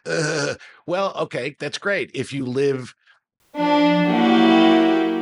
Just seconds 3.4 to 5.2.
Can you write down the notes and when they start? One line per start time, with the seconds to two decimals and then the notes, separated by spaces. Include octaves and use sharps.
3.58 F3 D4
4.06 F#3 A#3 E4 F#4 G4